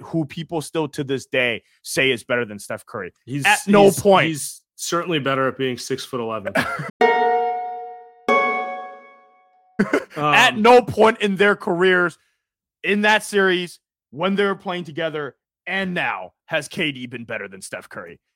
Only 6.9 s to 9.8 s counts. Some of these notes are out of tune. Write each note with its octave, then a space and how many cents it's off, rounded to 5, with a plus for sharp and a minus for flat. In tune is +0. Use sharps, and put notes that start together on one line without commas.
A#4 +0 F#5 -30
C#5 +0 F#5 +0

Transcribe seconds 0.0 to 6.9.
who people still to this day say is better than Steph Curry. He's At no he's- point. He's certainly better at being six foot eleven.